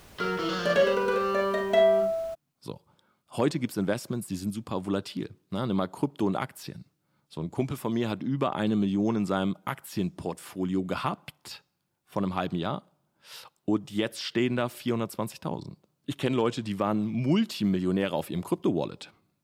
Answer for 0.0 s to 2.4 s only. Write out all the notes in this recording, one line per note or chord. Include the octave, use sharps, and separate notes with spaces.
F#3 A#4
E3
F#3
F3
D5
G3 C#5
C5
B4
B4
C5
D5
D#5
E5